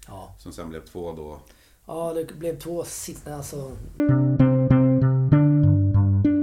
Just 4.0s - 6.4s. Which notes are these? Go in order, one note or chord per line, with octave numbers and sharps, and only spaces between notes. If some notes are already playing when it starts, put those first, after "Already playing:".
Already playing: D4
C3
C3 C4
C3 C4
C3
D3 D4
G2
G2
D4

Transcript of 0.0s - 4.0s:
Ja. Som sen blev två då. Ja, det blev två sista, alltså